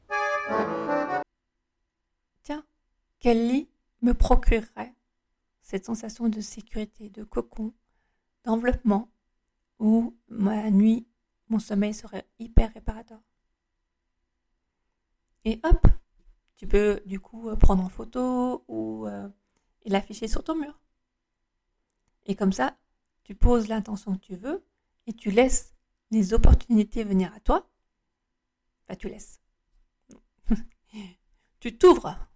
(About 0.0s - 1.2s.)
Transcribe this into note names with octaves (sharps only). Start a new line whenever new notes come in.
G#4 D5 G#5
E2 G2 A#2 G#3 A3 C#4
E3
C4 D4
C#3 F#4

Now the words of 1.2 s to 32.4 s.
Tiens, quel lit me procurerait cette sensation de sécurité, de cocon, d'enveloppement, où ma nuit, mon sommeil serait hyper réparateur? Et hop, tu peux du coup euh, prendre en photo ou euh, l'afficher sur ton mur. Et comme ça, tu poses l'intention que tu veux et tu laisses les opportunités venir à toi. Enfin, tu laisses. tu t'ouvres,